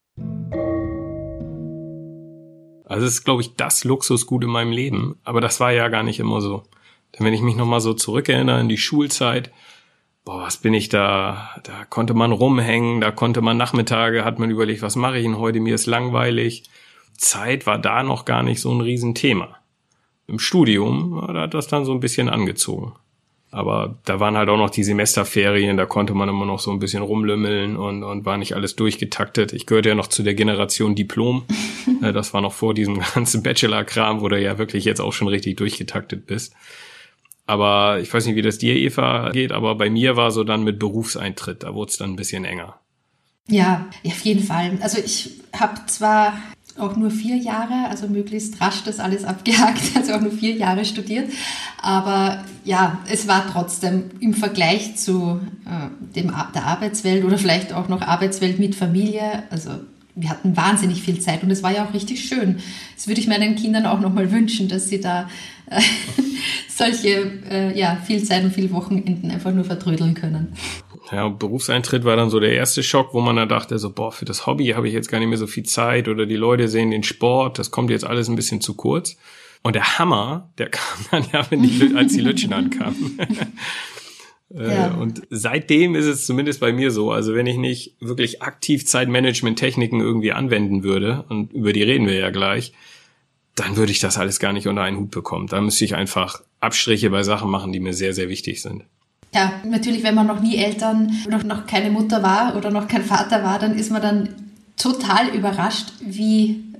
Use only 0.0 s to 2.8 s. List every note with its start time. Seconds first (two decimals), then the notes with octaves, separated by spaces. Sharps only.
0.17 A#2 E3 A3
0.52 F2 A#2 G#3 E4 C#5 D#5
0.80 G1 D2
1.40 D#3 A#3